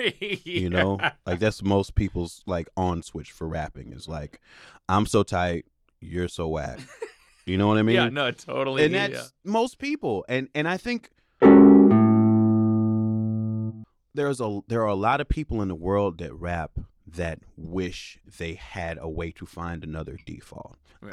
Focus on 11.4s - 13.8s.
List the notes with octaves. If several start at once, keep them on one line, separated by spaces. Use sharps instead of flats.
G#3 C#4 F#4 G4 A4 A#4
A2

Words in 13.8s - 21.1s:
there's a there are a lot of people in the world that rap that wish they had a way to find another default Right.